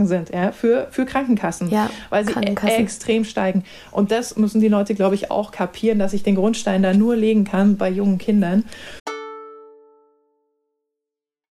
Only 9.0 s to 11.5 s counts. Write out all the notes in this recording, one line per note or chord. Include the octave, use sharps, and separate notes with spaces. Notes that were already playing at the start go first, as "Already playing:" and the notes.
D4 A4